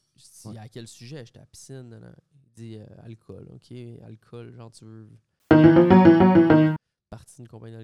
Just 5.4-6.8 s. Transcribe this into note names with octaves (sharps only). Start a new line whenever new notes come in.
D#3
E3
F3
F#3
E3
F#3
E3
D#3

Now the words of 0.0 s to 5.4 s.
Je dis, Ouais. à quel sujet? J'étais à la piscine. nan. Il dit, euh, alcool, ok, alcool, genre, tu veux